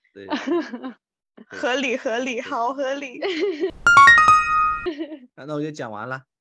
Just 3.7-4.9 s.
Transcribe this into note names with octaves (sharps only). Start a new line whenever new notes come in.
F6
C#6
A#6
D#6
D#6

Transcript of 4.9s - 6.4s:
那我就讲完了